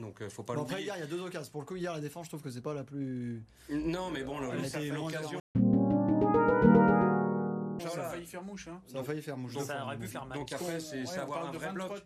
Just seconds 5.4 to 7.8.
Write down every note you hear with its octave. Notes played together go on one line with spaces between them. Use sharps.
A#2 G3 A#3 C4
C#4
D4
D#4
G#4
A#4
B4
D#3 G3 A#3 A#4
A#4
G#4
F#4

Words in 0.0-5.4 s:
donc euh, faut pas Bon, Après, hier, il y a deux occasions. Pour le coup, hier, la défense, je trouve que c'est pas la plus. Non, mais bon, Elle le- l'occasion.